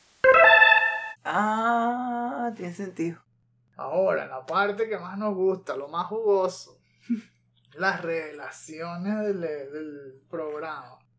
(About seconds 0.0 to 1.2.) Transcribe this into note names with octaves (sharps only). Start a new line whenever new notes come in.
C5
E5
A5